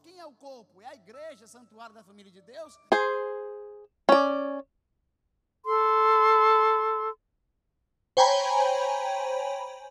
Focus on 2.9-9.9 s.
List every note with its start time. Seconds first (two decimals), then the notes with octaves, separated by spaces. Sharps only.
2.92 G#4 C5
4.09 C#4 D5
5.65 A4 C6
8.17 C5 C#5 G5 G#5 A#5 B5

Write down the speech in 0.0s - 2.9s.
Quem é o corpo? É a igreja, santuário da família de Deus?